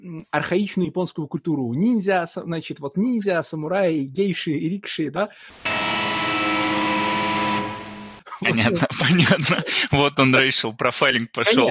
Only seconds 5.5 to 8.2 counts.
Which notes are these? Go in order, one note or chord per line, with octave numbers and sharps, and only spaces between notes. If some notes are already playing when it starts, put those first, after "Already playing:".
G#2 E4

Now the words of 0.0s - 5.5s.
архаичную японскую культуру. Ниндзя, значит, вот ниндзя, самураи, гейши, рикши, да?